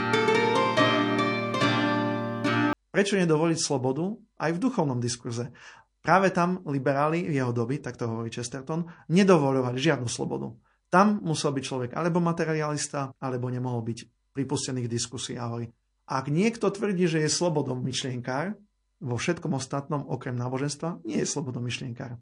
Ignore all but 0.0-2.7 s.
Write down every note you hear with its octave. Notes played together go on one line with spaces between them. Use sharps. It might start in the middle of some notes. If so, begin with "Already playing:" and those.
Already playing: A#2 G3 D4
A4
A4
A#4
C5
A#2 G3 D4 D#5
D5
C5
A#2 G3 D4 D5
A#2 G3 D4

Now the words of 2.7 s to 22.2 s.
prečo nedovoliť slobodu aj v duchovnom diskurze? Práve tam liberáli jeho doby, tak to hovorí Chesterton, nedovolovali žiadnu slobodu. Tam musel byť človek alebo materialista, alebo nemohol byť pripustený k a hovorí, ak niekto tvrdí, že je slobodom myšlienkár, vo všetkom ostatnom, okrem náboženstva, nie je myšlienkár.